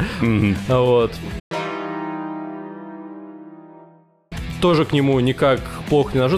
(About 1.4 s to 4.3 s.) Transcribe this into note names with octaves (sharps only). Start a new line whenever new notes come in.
E3 G3 D#4 F4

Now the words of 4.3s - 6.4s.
Тоже к нему никак плохо не нажу.